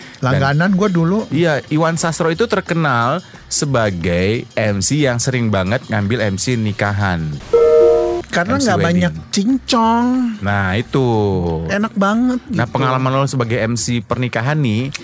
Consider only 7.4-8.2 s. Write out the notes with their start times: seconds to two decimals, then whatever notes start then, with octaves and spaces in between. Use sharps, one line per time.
7.53 A#4 D#5
7.81 F4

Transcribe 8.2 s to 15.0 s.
Karena nggak banyak cincong. Nah itu. Enak banget. Nah gitu. pengalaman lo sebagai MC pernikahan nih,